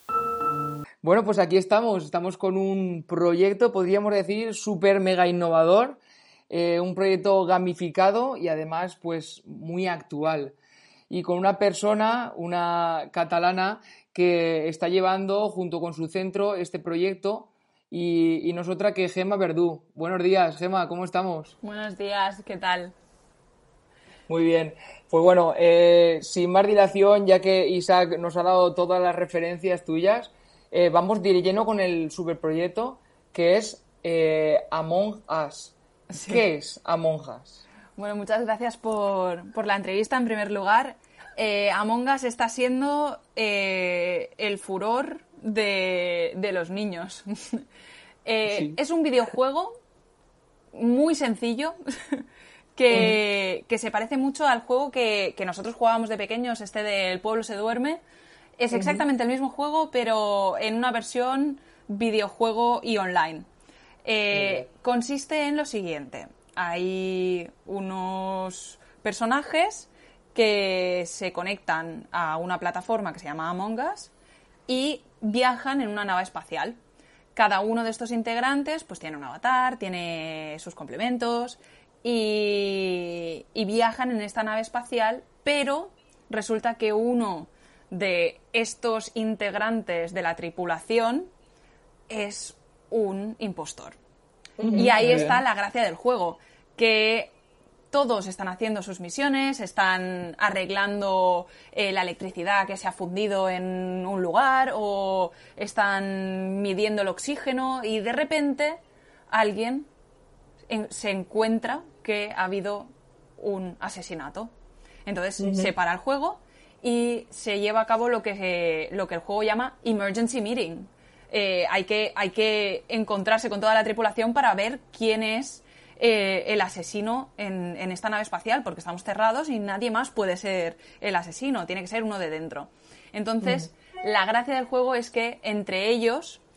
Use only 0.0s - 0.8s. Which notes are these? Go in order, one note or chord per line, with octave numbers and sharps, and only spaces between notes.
A#3 E6
D3 E6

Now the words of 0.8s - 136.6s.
Bueno, pues aquí estamos, estamos con un proyecto, podríamos decir, súper mega innovador eh, un proyecto gamificado y además pues muy actual. Y con una persona, una catalana, que está llevando junto con su centro este proyecto y, y nosotras que Gema Verdú. Buenos días, Gema, ¿cómo estamos? Buenos días, ¿qué tal? Muy bien. Pues bueno, eh, sin más dilación, ya que Isaac nos ha dado todas las referencias tuyas, eh, vamos de lleno con el superproyecto que es Among Us. ¿Qué es Among Us? Bueno, muchas gracias por, la entrevista en primer lugar. Eh, Among Us está siendo eh, el furor de, los niños. Eh, es un videojuego muy sencillo que, se parece mucho al juego que, nosotros jugábamos de pequeños, este del pueblo se duerme. Es exactamente el mismo juego, pero en una versión videojuego y online. Eh, consiste en lo siguiente. Hay unos personajes que se conectan a una plataforma que se llama Among Us y viajan en una nave espacial. Cada uno de estos integrantes pues tiene un avatar, tiene sus complementos y, y viajan en esta nave espacial, pero resulta que uno de estos integrantes de la tripulación es un impostor. Y ahí está la gracia del juego, que todos están haciendo sus misiones, están arreglando eh, la electricidad que se ha fundido en un lugar o están midiendo el oxígeno y de repente alguien se encuentra que ha habido un asesinato. Entonces se para el juego y se lleva a cabo lo que, lo que el juego llama emergency meeting, eh, hay, que, hay que encontrarse con toda la tripulación para ver quién es eh, el asesino en, esta nave espacial, porque estamos cerrados y nadie más puede ser el asesino, tiene que ser uno de dentro. Entonces, mm. la gracia del juego es que entre ellos